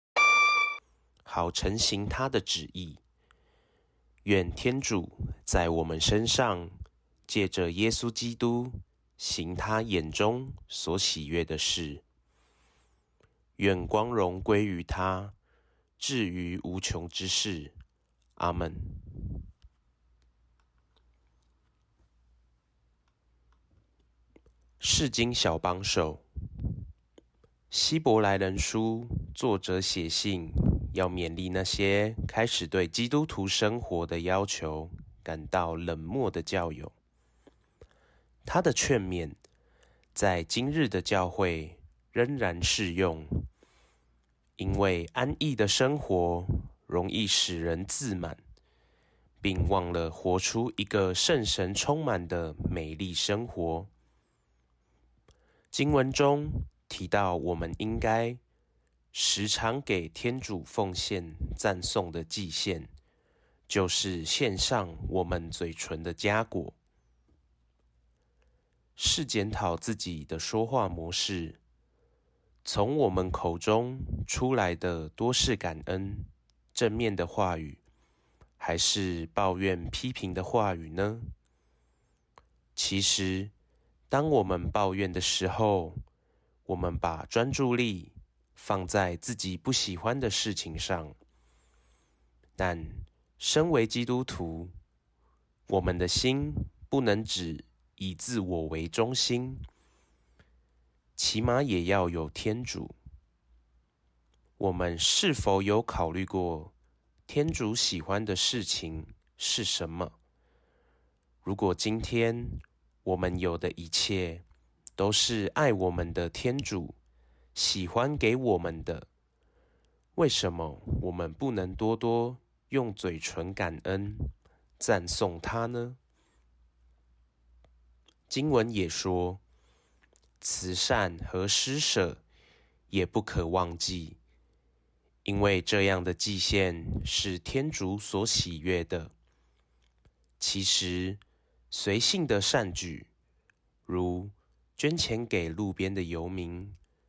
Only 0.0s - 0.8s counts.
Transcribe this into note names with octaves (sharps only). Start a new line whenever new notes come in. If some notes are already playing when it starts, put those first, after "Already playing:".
D6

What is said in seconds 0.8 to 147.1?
好成行他的旨意。愿天主在我们身上借着耶稣基督行他眼中所喜悦的事。愿光荣归于他，至于无穷之事。阿门。世经小帮手，希伯来人书作者写信，要勉励那些开始对基督徒生活的要求感到冷漠的教友。他的劝勉在今日的教会仍然适用，因为安逸的生活容易使人自满，并忘了活出一个圣神充满的美丽生活。经文中提到，我们应该时常给天主奉献赞颂的祭献，就是献上我们嘴唇的佳果。是检讨自己的说话模式，从我们口中出来的多是感恩、正面的话语，还是抱怨、批评的话语呢？其实。当我们抱怨的时候，我们把专注力放在自己不喜欢的事情上。但身为基督徒，我们的心不能只以自我为中心，起码也要有天主。我们是否有考虑过天主喜欢的事情是什么？如果今天，我们有的一切，都是爱我们的天主喜欢给我们的。为什么我们不能多多用嘴唇感恩、赞颂他呢？经文也说，慈善和施舍也不可忘记，因为这样的祭献是天主所喜悦的。其实。随性的善举，如捐钱给路边的游民、